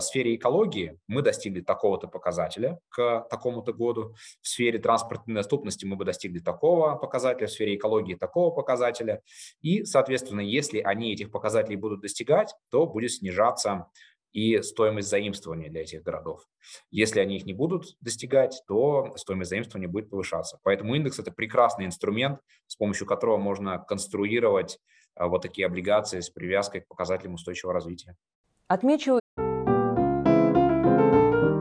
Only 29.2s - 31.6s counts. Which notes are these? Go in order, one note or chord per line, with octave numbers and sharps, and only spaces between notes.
C2 A4
A#2 G3 B3 G4
C#2 F4
C#3 E3 G#3 C4 E4
C#2 F4
E4
C#3 E3 G#3 C4 F4
A4
A#1 A4
A#4
D#3 G3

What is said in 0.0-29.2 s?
сфере экологии мы достигли такого-то показателя к такому-то году. В сфере транспортной доступности мы бы достигли такого показателя, в сфере экологии такого показателя. И, соответственно, если они этих показателей будут достигать, то будет снижаться и стоимость заимствования для этих городов. Если они их не будут достигать, то стоимость заимствования будет повышаться. Поэтому индекс– это прекрасный инструмент, с помощью которого можно конструировать а, вот такие облигации с привязкой к показателям устойчивого развития. Отмечу,